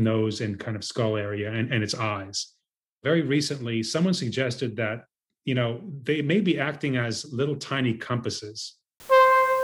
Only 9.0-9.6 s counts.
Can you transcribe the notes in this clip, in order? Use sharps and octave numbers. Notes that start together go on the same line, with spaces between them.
C5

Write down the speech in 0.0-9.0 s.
nose and kind of skull area and, and its eyes very recently someone suggested that you know they may be acting as little tiny compasses